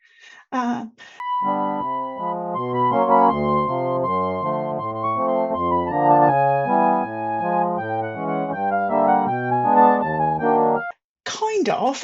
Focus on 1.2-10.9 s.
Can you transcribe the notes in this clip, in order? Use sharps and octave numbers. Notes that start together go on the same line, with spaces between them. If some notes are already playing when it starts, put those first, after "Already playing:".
Already playing: B5
D3 G3 B3 D4
C3
F3 G#3
B2 C6
B5
F#3 A#3 C#4 C6
B5
D2 C6
C3 F3
F#2 C6
D3 F3 A3
A2 C6
C6
C#6
F3 A3 C4
C6
F2 C6
B5
A5
D3 F3 A#3 D4 A#5
A5
A5
C#3 G#5
E3 G3 B3
A2
F3 G#3
A2 G5
F#5
E3 G#3 C#4
F#5
G2 G5
F5
D3 G3 A#3 E5
F#5
B2 G5
G#5
G#3 B3 D4
A5
D#2 A5
G#5
D#3 F#3 A#3 D4 G5
F5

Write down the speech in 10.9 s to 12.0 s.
kind of.